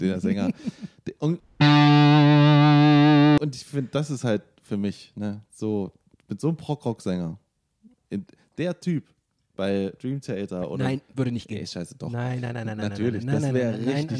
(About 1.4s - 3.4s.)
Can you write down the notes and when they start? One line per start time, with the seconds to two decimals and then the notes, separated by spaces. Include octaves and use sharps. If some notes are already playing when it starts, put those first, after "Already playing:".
1.61 D3